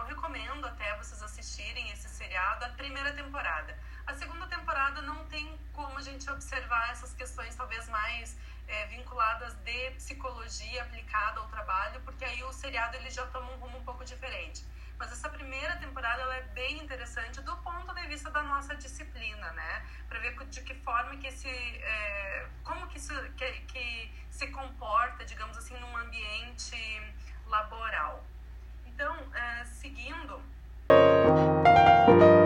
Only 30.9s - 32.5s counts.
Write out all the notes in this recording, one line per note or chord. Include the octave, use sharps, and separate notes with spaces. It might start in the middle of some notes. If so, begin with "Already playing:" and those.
Already playing: F2 C#3 F3 A#4 C5 C#5 D#5
F2 D#3
F5
G5
F5
G2 F3 A#4
D#5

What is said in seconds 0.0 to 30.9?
recomendo até vocês assistirem esse seriado, a primeira temporada. A segunda temporada não tem como a gente observar essas questões talvez mais é, vinculadas de psicologia aplicada ao trabalho, porque aí o seriado ele já toma um rumo um pouco diferente. Mas essa primeira temporada ela é bem interessante do ponto de vista da nossa disciplina, né? Para ver de que forma que esse, é, como que isso que, que se comporta, digamos assim, num ambiente laboral. Então, é, seguindo